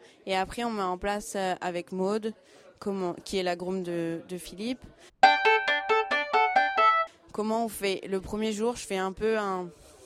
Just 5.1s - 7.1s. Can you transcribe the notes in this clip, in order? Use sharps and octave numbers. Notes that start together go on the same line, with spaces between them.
D4 G5
A4
D4
A4
D4 D5
A4 F#5
D4 G5
A4 E5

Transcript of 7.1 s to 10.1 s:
Comment on fait Le premier jour, je fais un peu un